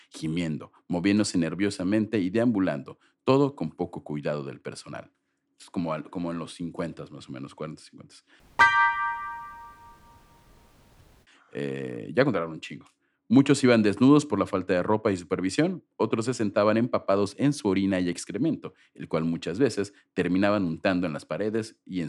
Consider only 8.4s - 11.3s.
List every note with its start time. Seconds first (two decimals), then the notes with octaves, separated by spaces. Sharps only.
8.59 A#5 D6 G6 B6